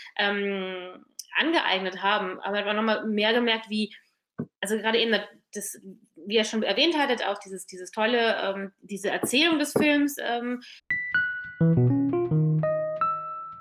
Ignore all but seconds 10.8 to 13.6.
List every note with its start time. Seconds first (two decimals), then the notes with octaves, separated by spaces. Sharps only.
10.90 B6
11.15 F#6
11.61 E3
11.77 B2
11.90 C#4
12.13 F4
12.31 D#3
12.63 D#5
13.01 E6